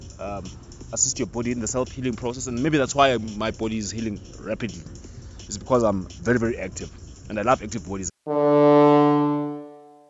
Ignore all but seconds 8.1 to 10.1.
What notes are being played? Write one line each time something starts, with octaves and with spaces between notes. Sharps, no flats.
D3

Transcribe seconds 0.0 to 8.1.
um, assist your body in the self healing process, and maybe that's why my body is healing rapidly, is because I'm very, very active and I love active bodies.